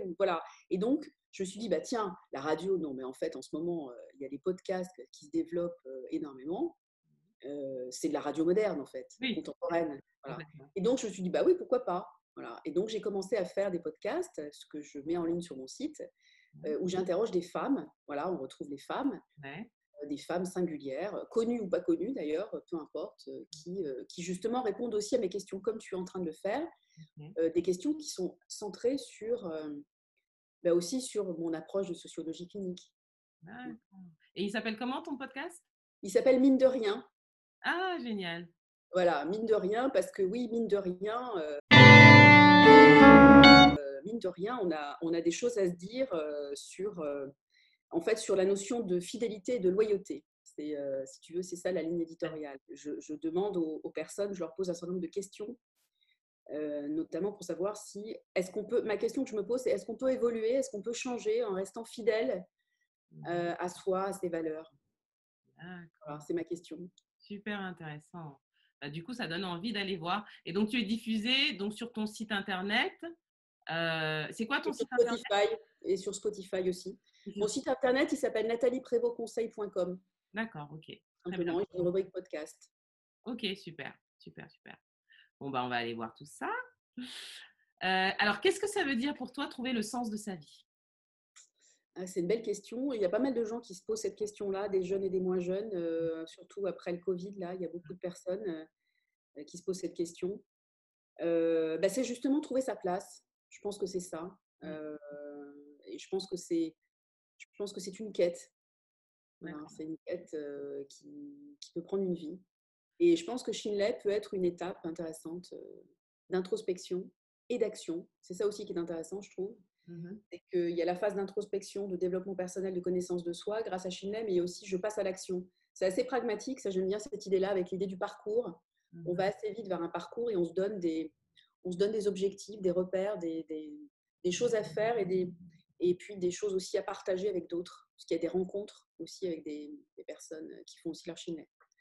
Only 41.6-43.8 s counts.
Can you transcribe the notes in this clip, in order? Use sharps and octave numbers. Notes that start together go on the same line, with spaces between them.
A2 C3 D4 B4
F#3
D#3 C4 A4
D2 E3 C#4
F#5